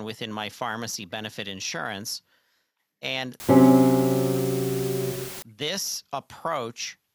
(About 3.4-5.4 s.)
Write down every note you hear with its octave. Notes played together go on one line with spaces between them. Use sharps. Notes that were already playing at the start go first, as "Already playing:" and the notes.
C3 F#3 C#4